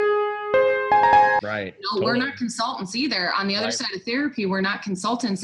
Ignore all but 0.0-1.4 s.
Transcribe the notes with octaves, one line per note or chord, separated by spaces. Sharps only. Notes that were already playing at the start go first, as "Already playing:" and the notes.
Already playing: G#4
C5
G#5
A#5
G#5